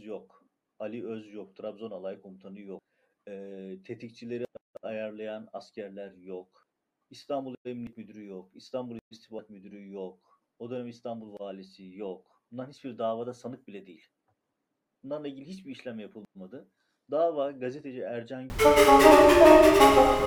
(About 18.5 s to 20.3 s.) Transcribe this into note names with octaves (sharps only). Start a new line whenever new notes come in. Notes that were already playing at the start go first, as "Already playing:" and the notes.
A4
D4
G#4
C#4
D#4 G4
D4 F#4
F4
E4
D#4 F#4
G4
G4
C#4 G#4
C4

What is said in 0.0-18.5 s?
yok. Ali Öz yok. Trabzon Alay Komutanı yok. Ee, tetikçileri ayarlayan askerler yok. İstanbul Emniyet Müdürü yok. İstanbul İstihbarat Müdürü yok. O dönem İstanbul Valisi yok. Bunların hiçbir davada sanık bile değil. Bunlarla ilgili hiçbir işlem yapılmadı. Dava gazeteci Ercan